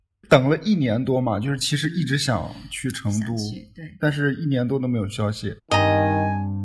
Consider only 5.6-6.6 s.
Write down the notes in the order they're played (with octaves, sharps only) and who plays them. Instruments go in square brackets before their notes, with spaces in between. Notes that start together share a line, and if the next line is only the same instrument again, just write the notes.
[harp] G2 C4 D4 [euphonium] D#3 [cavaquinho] D#5 A#5 [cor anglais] G#5